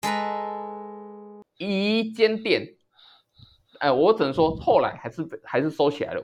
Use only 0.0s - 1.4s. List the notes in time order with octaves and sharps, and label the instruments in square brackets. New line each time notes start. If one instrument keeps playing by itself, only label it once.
[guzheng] G#3 A4 B4 A#5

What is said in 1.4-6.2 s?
一间店，哎，我只能说后来还是还是收起来了。